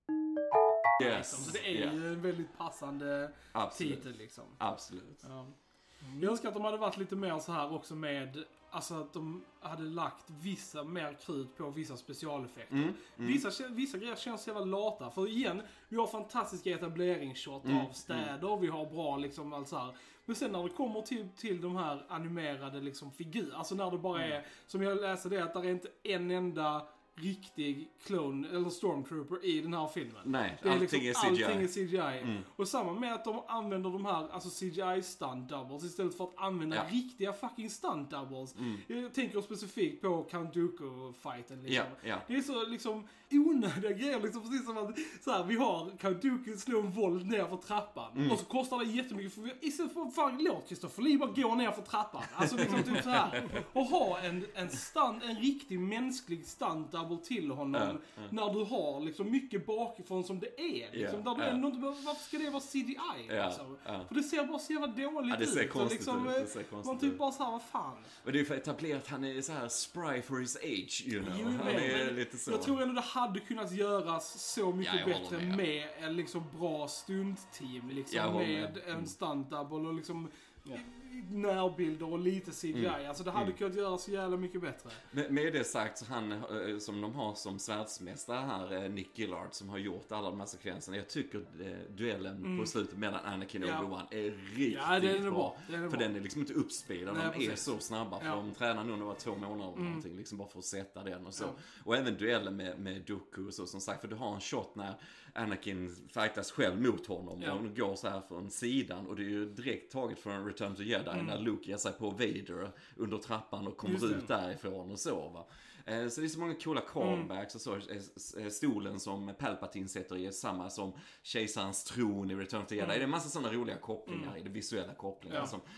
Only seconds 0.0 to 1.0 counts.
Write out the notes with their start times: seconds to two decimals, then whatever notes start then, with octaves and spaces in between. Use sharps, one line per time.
0.09 D#4
0.37 D5
0.51 A4 E5 F#5 G#5 A5 B5
0.69 E5
0.84 F5 G#5 A#5 C#6 B6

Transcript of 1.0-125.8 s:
Yes. liksom. Så det är ju en väldigt passande Absolut. titel liksom. Absolut. Ja. Jag önskar att de hade varit lite mer så här också med, alltså att de hade lagt vissa mer krut på vissa specialeffekter. Mm, Vissa, kä- vissa grejer känns så jävla lata. För igen, vi har fantastiska etableringsshot Mm, av städer, vi har bra liksom allt så här. Men sen när det kommer till, till de här animerade liksom figurer, alltså när det bara Mm. är, som jag läser det, att det är inte en enda riktig clone eller stormtrooper i den här filmen. Nej, Det är allting liksom, är CGI. Allting är CGI. Mm. Och samma med att de använder de här alltså CGI stunt doubles istället för att använda Ja. Mm. riktiga fucking stunt doubles. Jag tänker specifikt på Count Dooku-fighten liksom. Ja, ja. Det är så liksom onödiga grejer liksom precis som att så här, vi har Count Dooku slå en vold ner för trappan. Mm. Och så kostar det jättemycket för vi, istället för fan låt Christopher Lee bara gå ner för trappan. Alltså liksom typ så här. Och ha en, en stunt, en riktig mänsklig stunt double till honom. Ja. När du har liksom mycket bakifrån som det är. Liksom, Ja, där du ändå inte behöver, varför ska det vara CGI? Ja, Liksom? ja. För det ser bara så jävla dåligt Ja, det ser ut. Konstigt liksom, ut, det eh, ser konstigt Man typ bara såhär, vad fan. Och det är för att etablera att han är så här spry for his age, you know. Jo, han men- är men lite så. Jag tror ändå det hade kunnat göras så mycket Ja, bättre med. med en liksom bra stuntteam. Liksom, med. Mm. en stunt double och liksom närbilder och lite CGI. Mm. Alltså det hade kunnat göras så jävla mycket bättre. Med, med det sagt, så han eh, som de har som svärdsmästare här, eh, Nick Gillard, som har gjort alla de här sekvenserna. Jag tycker eh, duellen på slutet mellan Anakin och Mm. Ja. Obi-Wan är riktigt Ja, den är bra. bra. Den är för bra. den är liksom inte uppspeedad, Nej, de är precis. Mm. så snabba. För Ja. de tränar nog några två månader eller någonting, liksom bara för att sätta den och så. Ja. Och även duellen med, med Dooku och så som sagt, för du har en shot när Anakin fightas själv mot honom Ja. och de går så här från sidan och det är ju direkt taget från Return to Jedi när Luke ger sig på Vader under trappan och kommer Mm. Just ut därifrån och så va. Eh, Så det är så många coola callbacks och så. Eh, eh, Stolen som Palpatine sätter i är samma som kejsarens tron i Return to Jedi. Det är en massa sådana roliga kopplingar i det visuella kopplingar Ja. som